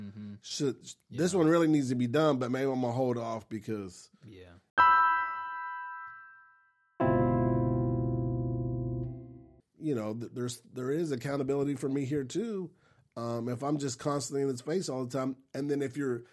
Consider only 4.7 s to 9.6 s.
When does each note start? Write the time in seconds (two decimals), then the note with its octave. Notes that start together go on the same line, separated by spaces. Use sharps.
4.78 B5 E6 G6
7.00 G1 C#2 B2 C4 E4 F4